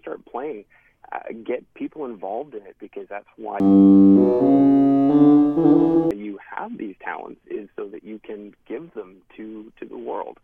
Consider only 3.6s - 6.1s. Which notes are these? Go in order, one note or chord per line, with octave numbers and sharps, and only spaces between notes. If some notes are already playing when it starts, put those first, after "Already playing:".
Already playing: G2
B2
C#3
D3
E3
D3
E3
E3